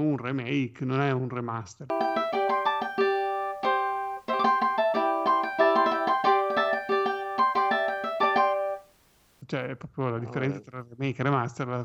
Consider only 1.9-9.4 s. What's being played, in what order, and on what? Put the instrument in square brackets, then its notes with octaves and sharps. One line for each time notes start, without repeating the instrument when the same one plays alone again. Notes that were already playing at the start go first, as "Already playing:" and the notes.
Already playing: [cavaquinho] E4 G4
G5
E5
G4 D5 G5
G5 C6
A5 D6
G5
G4 D5
G4 C5
C5 E5
G4
D6
G5 C6
G5 C6
E5 A5
E4 G4 D5 G5
G5 C6
G5
E4 G4 D5 E5 A5
G5 C6
E5
G5
G5 C6
G4 D5 G5 C6
G5
E5 A5
G5
G4 D5
G5
G5 C6
G4 D5 G5 C6
E5 A5
G5
E5
G4 D5 A5 D6
G5 C6